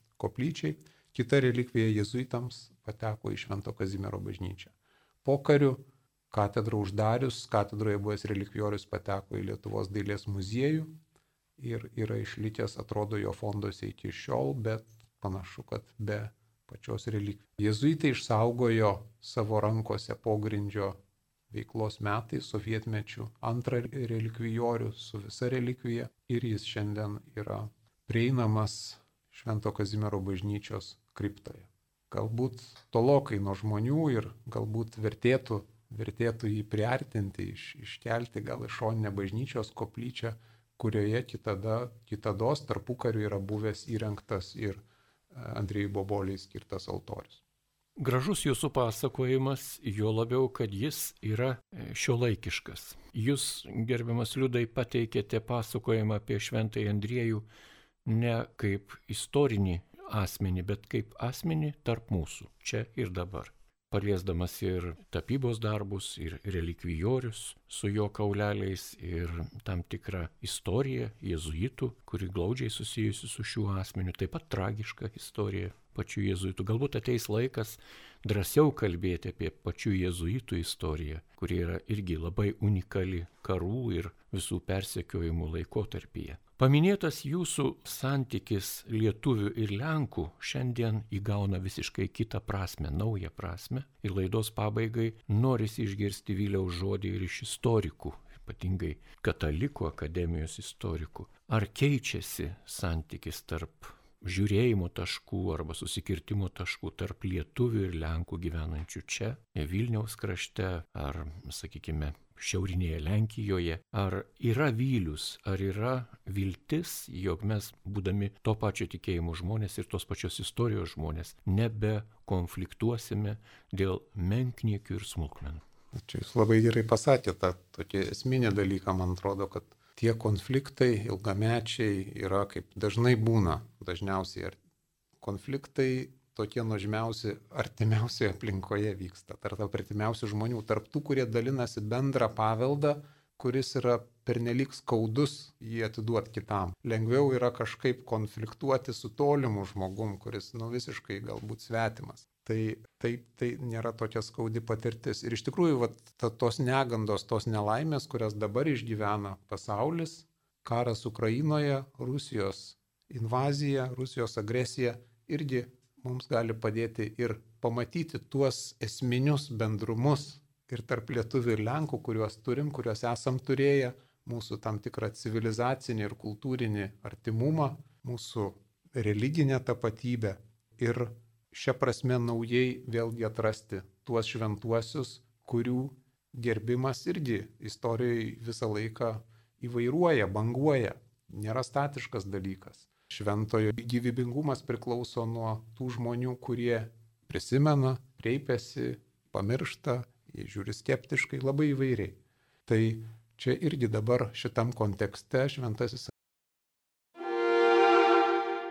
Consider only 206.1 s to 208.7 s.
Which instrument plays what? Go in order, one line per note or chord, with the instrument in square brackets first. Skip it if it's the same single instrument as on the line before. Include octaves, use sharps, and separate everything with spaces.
[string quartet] F4 G4 A#4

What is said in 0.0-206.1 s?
koplyčiai, kita relikvija jezuitams pateko į Švento Kazimiero bažnyčią. Pokariu katedrą uždarius, katedroje buvęs relikvijorius pateko į Lietuvos dailės muziejų ir yra išlikęs, atrodo, jo fonduose iki šiol, bet panašu, kad be pačios relikvijos. Jėzuitai išsaugojo savo rankose pogrindžio veiklos metais, sovietmečių, antrą relikvijorių su visa relikvija ir jis šiandien yra prieinamas Švento Kazimiero bažnyčios kriptoje. Galbūt tolokai nuo žmonių ir galbūt vertėtų, vertėtų jį priartinti, iš, iškelti gal iš šoninę bažnyčios koplyčią kurioje kitada, kitados tarpukariu yra buvęs įrengtas ir e, Andrėjai Boboliai skirtas altorius. Gražus jūsų pasakojimas, jo labiau, kad jis yra e, šio laikiškas. Jūs, gerbiamas liudai, pateikėte pasakojimą apie Šventąjį Andriejų ne kaip istorinį asmenį, bet kaip asmenį tarp mūsų, čia ir dabar paliesdamas ir tapybos darbus, ir relikvijorius su jo kauleliais, ir tam tikrą istoriją jėzuitų, kuri glaudžiai susijusi su šiuo asmeniu, taip pat tragiška istorija pačių jėzuitų. Galbūt ateis laikas drąsiau kalbėti apie pačių jėzuitų istoriją, kuri yra irgi labai unikali karų ir visų persekiojimų laikotarpyje. Paminėtas jūsų santykis lietuvių ir lenkų šiandien įgauna visiškai kitą prasme, naują prasme. Ir laidos pabaigai norisi išgirsti Vyliaus žodį ir iš istorikų, ypatingai katalikų akademijos istorikų. Ar keičiasi santykis tarp žiūrėjimo taškų arba susikirtimo taškų tarp lietuvių ir lenkų gyvenančių čia, Vilniaus krašte ar, sakykime, šiaurinėje Lenkijoje. Ar yra vylius, ar yra viltis, jog mes, būdami to pačio tikėjimo žmonės ir tos pačios istorijos žmonės, nebe konfliktuosime dėl menkniekių ir smulkmenų. Čia jūs labai gerai pasakėte tą tokį esminį dalyką, man atrodo, kad tie konfliktai ilgamečiai yra kaip dažnai būna, dažniausiai konfliktai tokie nuožmiausi artimiausioje aplinkoje vyksta, tarp artimiausių žmonių, tarp tų, kurie dalinasi bendrą paveldą, kuris yra pernelik skaudus jį atiduoti kitam. Lengviau yra kažkaip konfliktuoti su tolimu žmogum, kuris nu visiškai galbūt svetimas. Tai taip tai nėra tokia skaudi patirtis. Ir iš tikrųjų, vat, ta, tos negandos, tos nelaimės, kurias dabar išgyvena pasaulis, karas Ukrainoje, Rusijos invazija, Rusijos agresija, irgi mums gali padėti ir pamatyti tuos esminius bendrumus ir tarp lietuvių ir lenkų, kuriuos turim, kuriuos esam turėję, mūsų tam tikrą civilizacinį ir kultūrinį artimumą, mūsų religinę tapatybę ir šią prasme naujai vėlgi atrasti tuos šventuosius, kurių gerbimas irgi istorijoje visą laiką įvairuoja, banguoja, nėra statiškas dalykas. Šventojo gyvybingumas priklauso nuo tų žmonių, kurie prisimena, kreipiasi, pamiršta, jie žiūri skeptiškai, labai įvairiai. Tai čia irgi dabar šitam kontekste šventasis